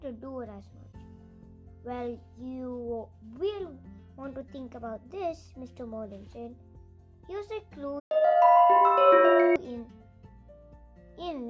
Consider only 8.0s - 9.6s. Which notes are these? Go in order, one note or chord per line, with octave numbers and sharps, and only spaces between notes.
D#5
F5
B5
C6
G4
E6
C#5
F4
E5
C#7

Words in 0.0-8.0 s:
to do it as much. Well, you will want to think about this, Mr. Merlin said. Here's a clue